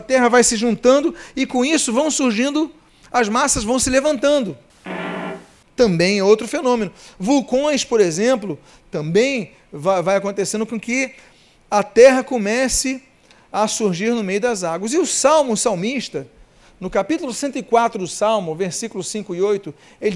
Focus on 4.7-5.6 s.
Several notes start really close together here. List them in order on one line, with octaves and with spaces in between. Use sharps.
F#2 E3 F3 G3 D3